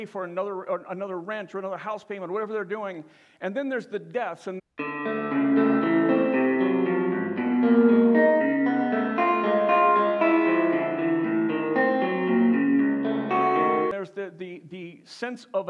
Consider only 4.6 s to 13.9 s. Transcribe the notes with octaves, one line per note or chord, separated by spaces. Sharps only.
D3
A3
C#3
A3
E3
C4
C3
F#3
F3
G#2
B2
A#3
G#3
D#4
C#3
B3
A3
F4
G#3
F4
G#3
E4
F3
D3
E3
A2
D#3
C4
F#3
A#2
C#3
C#2
A3
F#4
D#3